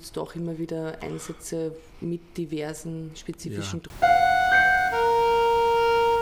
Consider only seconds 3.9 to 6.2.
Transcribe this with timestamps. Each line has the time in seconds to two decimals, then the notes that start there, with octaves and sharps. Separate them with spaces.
4.02 F5 F#5
4.51 G6 C7 C#7
4.92 A#4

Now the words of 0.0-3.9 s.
es doch immer wieder Einsätze mit diversen spezifischen ja.